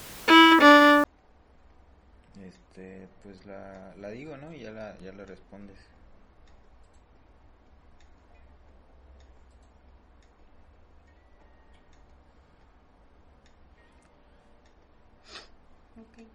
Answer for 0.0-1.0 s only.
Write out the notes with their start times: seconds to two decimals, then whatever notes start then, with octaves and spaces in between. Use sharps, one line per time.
0.28 E4
0.62 D4